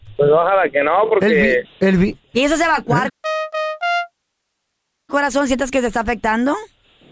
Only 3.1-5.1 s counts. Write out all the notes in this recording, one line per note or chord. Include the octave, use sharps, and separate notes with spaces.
D#5
D#5
F5